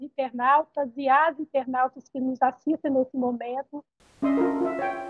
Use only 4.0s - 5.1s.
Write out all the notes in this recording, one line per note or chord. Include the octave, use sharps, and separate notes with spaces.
C#4 D4 D#5 E5 C6 D#6
F4 A4 A#4
F4 E5
C#5 G5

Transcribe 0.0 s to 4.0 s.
internautas e as internautas que nos assistem nesse momento,